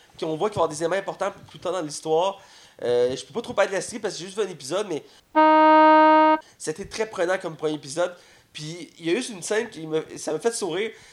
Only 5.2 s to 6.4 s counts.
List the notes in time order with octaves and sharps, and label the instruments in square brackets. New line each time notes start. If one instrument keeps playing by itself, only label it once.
[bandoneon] D#4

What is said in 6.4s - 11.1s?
c'était très prenant comme premier épisode. Puis il y a juste une scène qui me, ça m'a fait sourire.